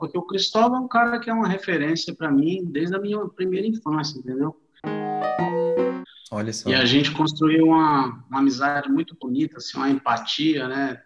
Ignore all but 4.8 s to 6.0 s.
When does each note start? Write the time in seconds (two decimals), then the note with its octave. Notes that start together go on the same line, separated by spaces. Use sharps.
4.84 D#3 G#3
4.99 F#5
5.21 D5 D#5
5.39 F3 A#5
5.51 B4
5.77 F#3 C4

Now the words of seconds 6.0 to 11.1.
Olha só. E a gente construiu uma, uma amizade muito bonita, assim, uma empatia, né?